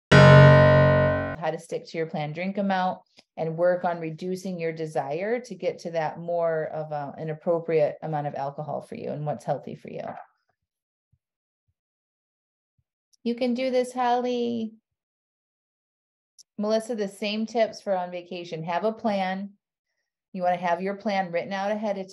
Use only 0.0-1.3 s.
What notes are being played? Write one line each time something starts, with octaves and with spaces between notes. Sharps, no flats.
F#1